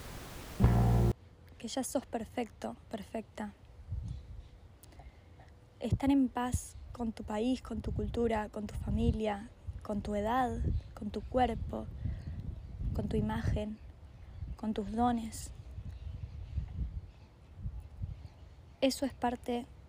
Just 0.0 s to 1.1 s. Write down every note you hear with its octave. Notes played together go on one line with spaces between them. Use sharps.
A#1 A#2 G3